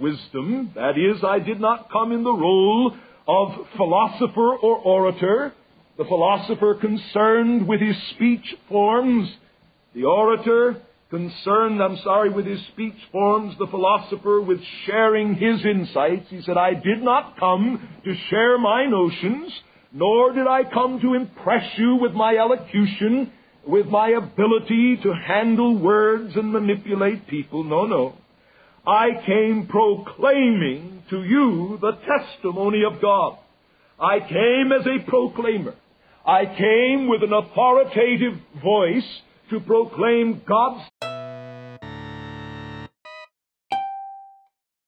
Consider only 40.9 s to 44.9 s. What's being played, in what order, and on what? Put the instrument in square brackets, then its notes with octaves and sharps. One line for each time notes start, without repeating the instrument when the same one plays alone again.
[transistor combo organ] B2 [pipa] E5
[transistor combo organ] D2 A2 A#5
D#5 B5
[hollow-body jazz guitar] G5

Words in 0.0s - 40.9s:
wisdom. That is, I did not come in the role of philosopher or orator. The philosopher concerned with his speech forms. The orator concerned, I'm sorry, with his speech forms, the philosopher with sharing his insights. He said, I did not come to share my notions, nor did I come to impress you with my elocution, with my ability to handle words and manipulate people. No, no. I came proclaiming to you the testimony of God. I came as a proclaimer. I came with an authoritative voice to proclaim God's